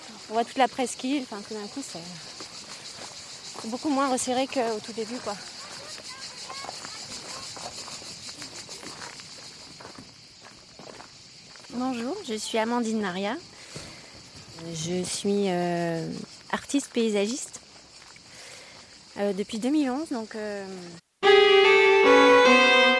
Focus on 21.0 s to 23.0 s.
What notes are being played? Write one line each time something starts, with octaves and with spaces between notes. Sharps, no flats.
G4 G#4
G4 A4
C#4 B4
B3 C5